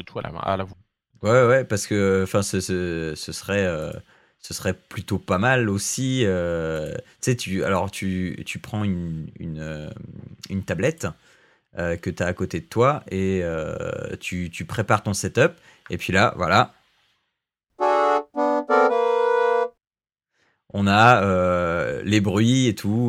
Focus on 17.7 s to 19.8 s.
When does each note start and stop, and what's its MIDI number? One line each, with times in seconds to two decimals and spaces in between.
17.81 18.17 62
17.81 18.17 66
17.81 18.17 68
17.81 18.17 69
18.37 18.59 59
18.37 18.59 62
18.70 18.86 59
18.70 18.86 60
18.70 18.86 69
18.70 18.86 70
18.70 18.86 74
18.89 19.63 58
18.89 19.63 71